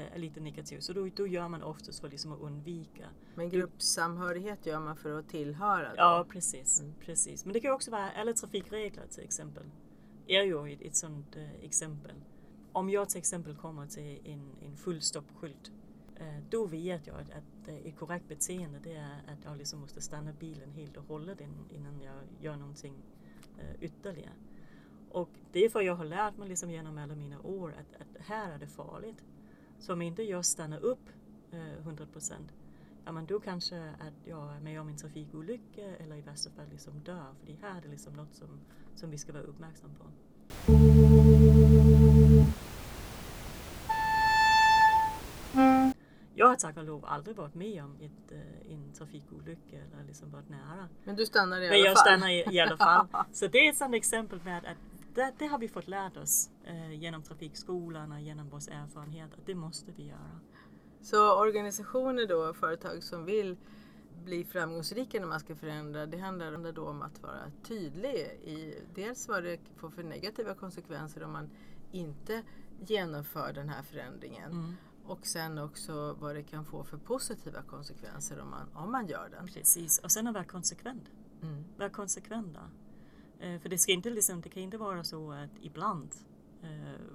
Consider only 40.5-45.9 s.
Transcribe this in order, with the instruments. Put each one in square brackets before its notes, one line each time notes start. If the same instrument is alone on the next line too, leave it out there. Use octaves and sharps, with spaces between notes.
[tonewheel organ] D2 A3
[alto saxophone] A5
C4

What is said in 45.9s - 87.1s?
Jag har tack och lov aldrig varit med om ett, eh, en trafikolycka eller liksom varit nära. Men du stannar i alla Men jag fall? stannar i, i alla fall. Så det är ett sådant exempel med att det, det, har vi fått lärt oss eh, genom trafikskolan och genom vår erfarenhet att det måste vi göra. Så organisationer då, företag som vill bli framgångsrika när man ska förändra, det handlar då om att vara tydlig i dels vad det får för negativa konsekvenser om man inte genomför den här förändringen. Mm. Och sen också vad det kan få för positiva konsekvenser om man, om man gör den. Precis, och sen att vara konsekvent. Mm. Vara konsekventa. Eh, för det, ska inte, liksom, det kan inte vara så att ibland eh,